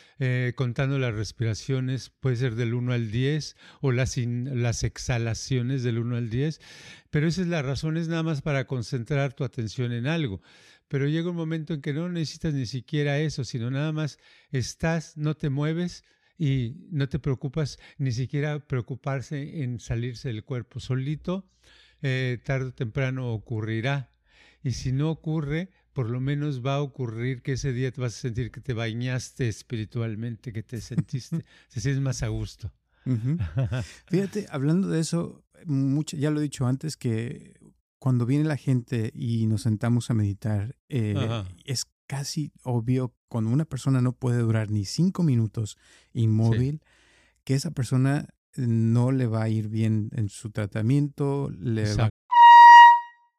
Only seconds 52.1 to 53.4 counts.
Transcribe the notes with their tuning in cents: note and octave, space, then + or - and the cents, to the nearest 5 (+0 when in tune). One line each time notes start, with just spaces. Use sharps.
A#5 +30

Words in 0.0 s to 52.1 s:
eh, contando las respiraciones, puede ser del 1 al 10, o las, las exhalaciones del 1 al 10, pero esa es la razón, es nada más para concentrar tu atención en algo. Pero llega un momento en que no necesitas ni siquiera eso, sino nada más estás, no te mueves, y no te preocupas ni siquiera preocuparse en salirse del cuerpo. Solito, eh, tarde o temprano ocurrirá. Y si no ocurre, por lo menos va a ocurrir que ese día te vas a sentir que te bañaste espiritualmente, que te sentiste, te sientes más a gusto. Fíjate, hablando de eso, mucho, ya lo he dicho antes, que cuando viene la gente y nos sentamos a meditar, eh, es casi obvio cuando una persona no puede durar ni cinco minutos inmóvil, que esa persona no le va a ir bien en su tratamiento, le va a